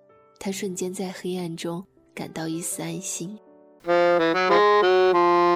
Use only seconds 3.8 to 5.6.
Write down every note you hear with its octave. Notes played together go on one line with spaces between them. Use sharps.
F3
E3
F#3
F3 G#3
F#3
F3